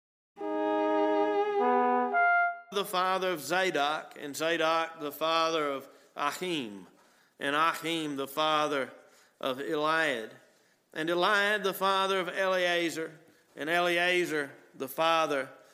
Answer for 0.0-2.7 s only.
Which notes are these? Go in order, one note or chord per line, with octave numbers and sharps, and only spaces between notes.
D#4 G#4
B3
F5